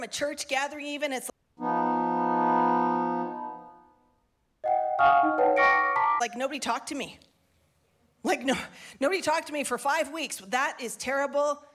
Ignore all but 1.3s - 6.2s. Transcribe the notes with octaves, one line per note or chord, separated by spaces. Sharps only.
F3 B3 D#4
D#5 F#5 G5
F5 F#5 G#5 C#6 D#6 F6
D#4 D#5
B4 C#5 F#5 G5 A5
C#6 D6 F6 A#6 C#7 D7
A5 A#5 C6 D6 B6